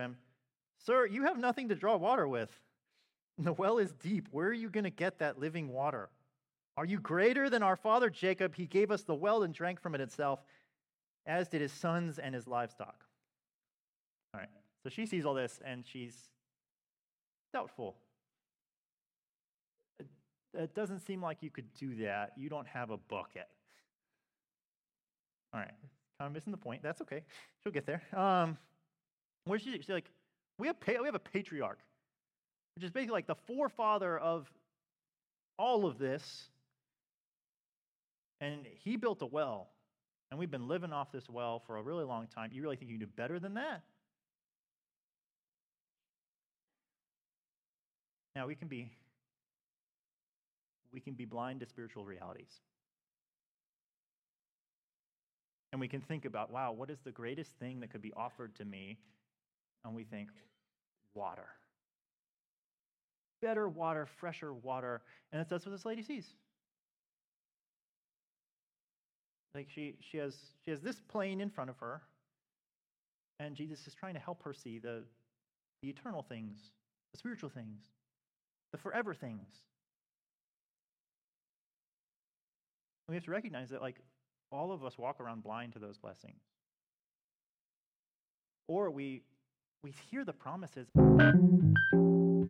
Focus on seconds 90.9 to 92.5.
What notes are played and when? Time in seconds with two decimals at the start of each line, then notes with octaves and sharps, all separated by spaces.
90.95 D2 C3 D#3 G#3 C4 F#4
91.18 C3 A3 D4 D#5 F#6 G6
91.34 F3 F#3
91.63 G#2 D#3
91.76 G6
91.93 F3 C#4 G4